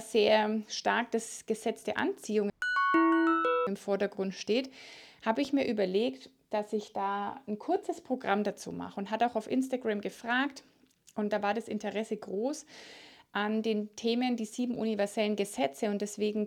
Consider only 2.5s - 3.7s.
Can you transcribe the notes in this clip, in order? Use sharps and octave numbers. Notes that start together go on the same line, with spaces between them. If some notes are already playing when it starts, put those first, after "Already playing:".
F#6
C#6
E4
F#6
E6
B4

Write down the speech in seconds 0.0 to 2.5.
sehr stark das Gesetz der Anziehung